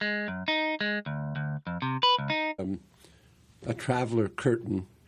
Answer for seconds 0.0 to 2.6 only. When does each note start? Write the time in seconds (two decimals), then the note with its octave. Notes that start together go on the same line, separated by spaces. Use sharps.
0.01 G#3
0.28 F#2
0.48 D#4
0.81 G#3
1.06 D2
1.36 D2
1.67 F2
1.82 C3
2.03 B4
2.18 C#2
2.30 D#4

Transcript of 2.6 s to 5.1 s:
um, a traveler curtain.